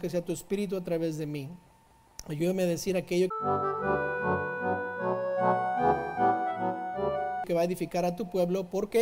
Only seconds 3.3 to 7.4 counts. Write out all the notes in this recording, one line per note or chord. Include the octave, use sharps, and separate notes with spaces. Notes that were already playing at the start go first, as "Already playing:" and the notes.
Already playing: A4
G2 D3 G3 B3
G4
A4
D2 D3 G3 B4
F#2 D3 F#3 A3
G2 F#3 B3
B2 F#3 A3 C#5
B2 F#3 A3 F#5
D2 C#3 E3 B3 G5
A2 G3 B3 F#5
E5
A2 F#3 B3 F#5
D2 C#3 G3 D5
F#5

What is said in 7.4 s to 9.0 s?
que va a edificar a tu pueblo, porque